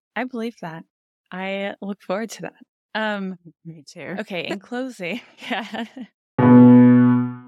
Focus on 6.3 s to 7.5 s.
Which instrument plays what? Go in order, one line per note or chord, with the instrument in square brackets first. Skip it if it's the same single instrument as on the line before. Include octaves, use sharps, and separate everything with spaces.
[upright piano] B2 B3